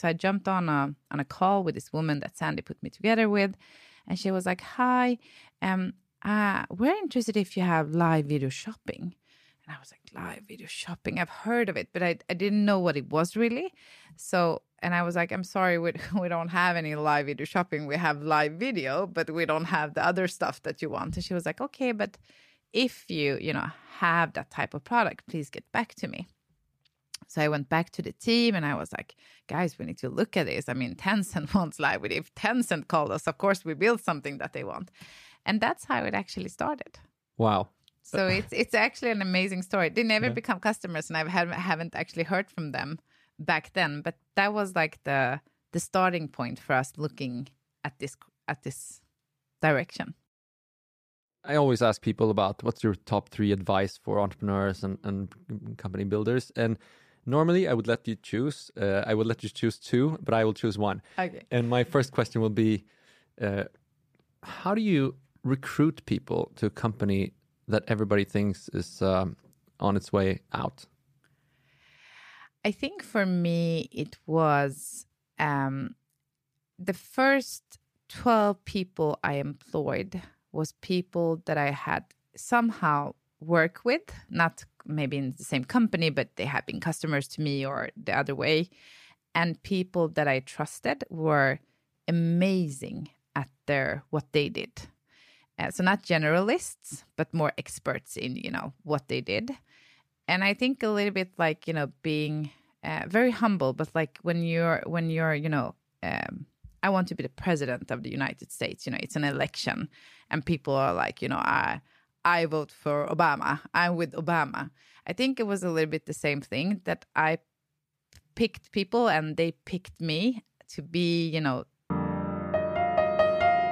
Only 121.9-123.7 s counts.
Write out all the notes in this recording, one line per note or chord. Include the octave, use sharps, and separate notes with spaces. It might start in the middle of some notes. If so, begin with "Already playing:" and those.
Already playing: F2 D3 G3 A#3
D#5
F5
D#5
D#5
F5